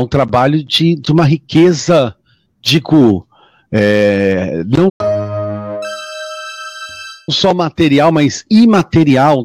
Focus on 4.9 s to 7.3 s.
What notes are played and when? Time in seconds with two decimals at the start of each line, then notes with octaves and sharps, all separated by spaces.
5.00 G#2 D#5
5.82 E6 G6